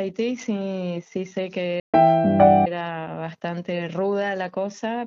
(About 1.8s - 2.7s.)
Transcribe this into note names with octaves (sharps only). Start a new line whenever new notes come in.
E3 E5 G5
G2
D5 F#5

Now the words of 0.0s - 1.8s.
Haití sí, sí sé que